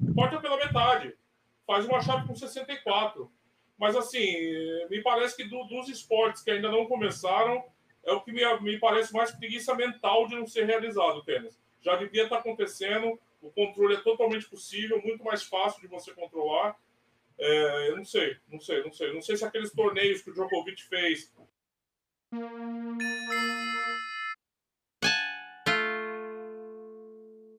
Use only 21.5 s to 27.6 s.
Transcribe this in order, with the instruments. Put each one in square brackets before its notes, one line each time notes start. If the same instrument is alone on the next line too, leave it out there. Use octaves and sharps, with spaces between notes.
[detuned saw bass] A#3
[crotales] A6 D#7
E6 C7
[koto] F#5 G#5 A5
A3 F4